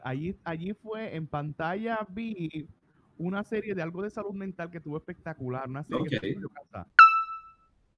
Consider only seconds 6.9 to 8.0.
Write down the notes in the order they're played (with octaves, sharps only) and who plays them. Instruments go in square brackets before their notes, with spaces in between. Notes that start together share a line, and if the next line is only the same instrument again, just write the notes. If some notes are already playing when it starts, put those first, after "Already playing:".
[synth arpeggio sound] E6